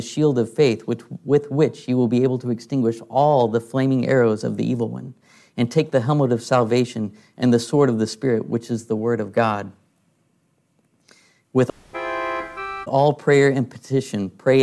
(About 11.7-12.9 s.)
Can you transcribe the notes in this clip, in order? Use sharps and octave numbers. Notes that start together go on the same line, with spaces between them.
E4 F4 G#4 C5 E5 G5
G4 G5 E6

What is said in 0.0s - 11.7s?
shield of faith, which, with which you will be able to extinguish all the flaming arrows of the evil one, and take the helmet of salvation and the sword of the Spirit, which is the word of God. With